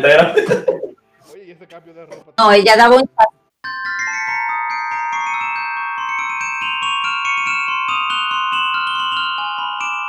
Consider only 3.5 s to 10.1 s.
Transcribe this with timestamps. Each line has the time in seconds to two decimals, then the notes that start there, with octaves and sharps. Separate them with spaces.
3.64 C6 G6 A6
3.85 F6 A6 B6
3.99 A#6 C7
4.07 A5
4.13 B6 C#7
4.27 A#5 B6 C#7
4.49 D#6
4.70 G6 C7 D7
4.91 A#5 C7 D7
5.12 C#6 C7 D7
5.27 C#7 D#7
5.34 E6
5.41 D7 E7
5.56 G6
5.77 C#6
5.98 C6
6.09 C#7
6.19 E6 D7
6.30 D#7
6.40 G6 D7 E7
6.61 C6 D#7 F7
6.82 C#6 D#7 F7
7.04 F6 D7 E7
7.25 C#6 C#7 D#7
7.38 D#7
7.46 F6 D7 E7
7.68 C6
7.88 D#6 D#7 F7
8.10 F#6 F7 G7
8.31 C6
8.52 C6 E7 F#7
8.74 F6
8.87 G7
8.95 C6 F#7
9.12 F6 F7 G7
9.38 G#5
9.58 B5
9.80 D6 D7 E7